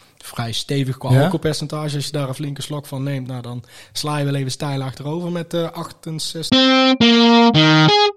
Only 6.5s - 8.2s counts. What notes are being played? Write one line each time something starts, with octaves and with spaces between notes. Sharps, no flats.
C4
A#3
D#3
G#4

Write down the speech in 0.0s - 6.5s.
vrij stevig qua ja? alcoholpercentage. Als je daar een flinke slok van neemt, nou, dan sla je wel even stijl achterover met uh,